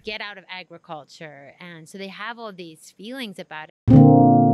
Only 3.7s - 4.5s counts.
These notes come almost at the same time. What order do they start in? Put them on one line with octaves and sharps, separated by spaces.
A#2 C4 D3 A#3